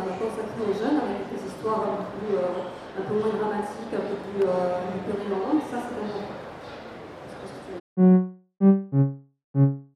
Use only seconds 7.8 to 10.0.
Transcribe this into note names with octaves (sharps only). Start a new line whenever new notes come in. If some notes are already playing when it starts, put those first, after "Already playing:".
F#3
G3
C#3
C#3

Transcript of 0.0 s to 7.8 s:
consacrées aux jeunes avec des histoires un peu, moins dramatiques, un peu plus, plus Ça, c'est important.